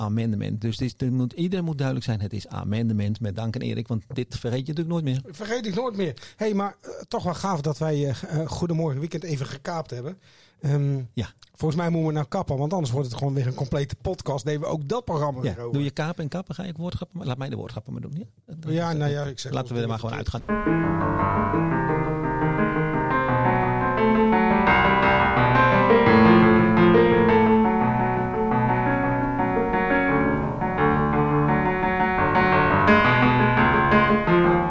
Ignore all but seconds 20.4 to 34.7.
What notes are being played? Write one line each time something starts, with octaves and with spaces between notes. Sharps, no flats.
G#3
E3
G2
G1
G2
G#3
E3
C3
D#3
D#3
C3
D#3
G#3
D#3
C3
C4
B2
F#3
B2
C4
A3
A3
F#3
G3
C2
G3
C2
C2
B2
C4
G3
A#3
A2
F3
A2
A2
F3
A#3
A2
A3
A3
F#3
B2
F#3
F#3
A3
B2
F#3
C#4
B2
C#4
F#3
A#3
F#3
C#4
D2
E1
E1
F#3
D2
D2
D3
D2
F#3
F#3
F#3
F#3
G1
F#3
G1
G2
G#3
B2
B2
G#3
C#2
C#2
G#3
G#3
F3
D#2